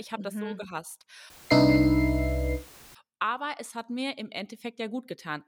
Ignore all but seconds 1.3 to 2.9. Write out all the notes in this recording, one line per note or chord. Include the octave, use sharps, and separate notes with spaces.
C2 D4 D#4 B4 E5 C7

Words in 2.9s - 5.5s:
Aber es hat mir im Endeffekt ja gut getan.